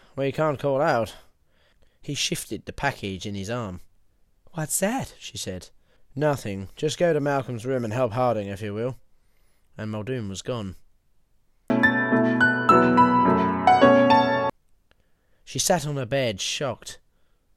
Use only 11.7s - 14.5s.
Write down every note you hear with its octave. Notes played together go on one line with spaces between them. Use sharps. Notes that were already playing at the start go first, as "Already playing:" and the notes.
Already playing: B2 A3 C#4 E4
A6
B2 A3 E4
F#6
E2 B2 F#3 B3 E4 E6
B5
F#2 F#3 A3
F#5
B2 A3 C#4 C#5
A5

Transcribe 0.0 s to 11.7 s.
We can't call out. He shifted the package in his arm. What's that? she said. Nothing. Just go to Malcolm's room and help Harding, if you will. And Muldoon was gone.